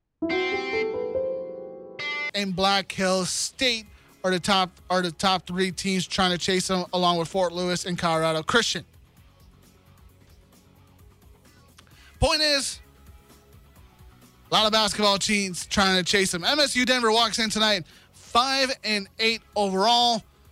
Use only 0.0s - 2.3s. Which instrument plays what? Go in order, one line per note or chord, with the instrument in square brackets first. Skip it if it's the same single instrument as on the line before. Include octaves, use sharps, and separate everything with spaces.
[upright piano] E4
[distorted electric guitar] C4 [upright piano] F#4
[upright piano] G4
A4
B4
C5
[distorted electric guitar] D4